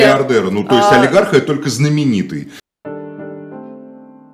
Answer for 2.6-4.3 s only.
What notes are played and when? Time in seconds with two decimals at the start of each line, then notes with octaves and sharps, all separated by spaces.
2.85 D#3 G3 D4 A4
3.18 D#3 G3 D4 A4
3.51 A3 C4 G4